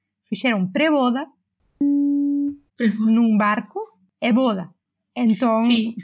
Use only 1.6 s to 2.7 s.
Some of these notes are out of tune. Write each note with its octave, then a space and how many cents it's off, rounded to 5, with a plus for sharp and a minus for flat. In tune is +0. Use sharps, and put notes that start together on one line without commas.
C#4 +45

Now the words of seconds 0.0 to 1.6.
fixeron preboda